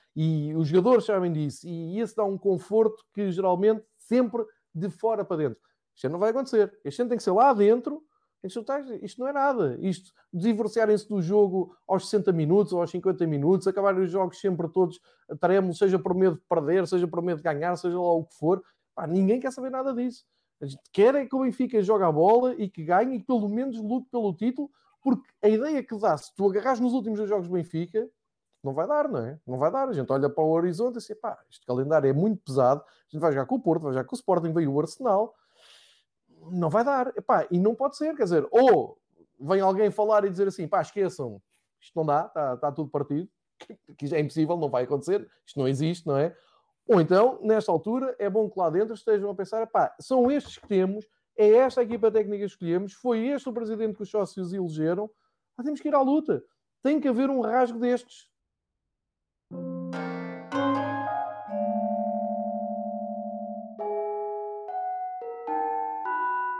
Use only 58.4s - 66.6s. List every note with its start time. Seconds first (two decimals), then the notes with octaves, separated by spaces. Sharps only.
59.51 F3 C4 C5
59.93 D#3 A3 A#3
60.52 A2 F#3 C#4 C5 C6 F#6
60.75 D4 D#4 G#5
61.07 D#5 F5 F#5
61.47 G#3 A3 D5 E5 F5
63.79 G#4 E5 G#5
64.68 F#5
65.22 A#4
65.47 D#4 G5 A5
66.05 F#4 B5 F#6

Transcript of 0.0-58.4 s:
E os jogadores sabem disso, e esse dá um conforto que geralmente sempre de fora para dentro. Isto não vai acontecer. Este ano tem que ser lá dentro isto não é nada. Isto, divorciarem-se do jogo aos 60 minutos ou aos 50 minutos, acabarem os jogos sempre todos tremos, seja por medo de perder, seja por medo de ganhar, seja lá o que for. Pá, ninguém quer saber nada disso. A gente quer é que o Benfica jogue a bola e que ganhe e que pelo menos lute pelo título, porque a ideia que dá, se tu agarras nos últimos dois jogos do Benfica, não vai dar, não é? Não vai dar. A gente olha para o horizonte e diz, pá, este calendário é muito pesado, a gente vai jogar com o Porto, vai jogar com o Sporting, veio o Arsenal, não vai dar. Epá, e não pode ser, quer dizer, ou vem alguém falar e dizer assim, pá, esqueçam, isto não dá, está, está tudo partido, que é impossível, não vai acontecer, isto não existe, não é? Ou então, nesta altura, é bom que lá dentro estejam a pensar, pá, são estes que temos, é esta a equipa técnica que escolhemos, foi este o presidente que os sócios elegeram, ah, temos que ir à luta. Tem que haver um rasgo destes.